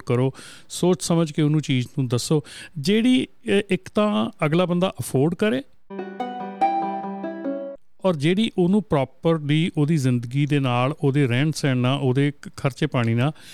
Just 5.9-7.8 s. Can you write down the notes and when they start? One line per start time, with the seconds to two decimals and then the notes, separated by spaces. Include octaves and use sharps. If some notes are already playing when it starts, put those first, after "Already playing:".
Already playing: G3
5.99 F#4
6.20 B3 F#5
6.40 G3
6.61 E4 G5
6.82 G3
7.03 G3
7.23 E4
7.44 C#4